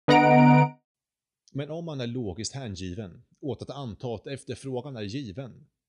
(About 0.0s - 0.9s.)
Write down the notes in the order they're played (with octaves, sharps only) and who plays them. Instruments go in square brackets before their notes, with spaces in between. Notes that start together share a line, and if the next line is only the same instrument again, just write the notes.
[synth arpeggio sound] D3 B3 D#5 F#5 A#5 D7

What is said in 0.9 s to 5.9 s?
Men om man är logiskt hängiven åt att anta att efterfrågan är given,